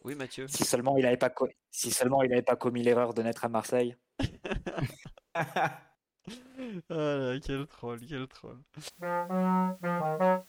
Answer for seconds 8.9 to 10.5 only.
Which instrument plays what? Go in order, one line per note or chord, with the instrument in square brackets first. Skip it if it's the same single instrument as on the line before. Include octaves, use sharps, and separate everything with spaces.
[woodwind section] F3
F#3
F3
D#3
F#3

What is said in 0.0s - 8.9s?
Oui, Mathieu. Si seulement il n'avait pas, si seulement il pas commis l'erreur de naître à Marseille. Ah quel troll, quel troll.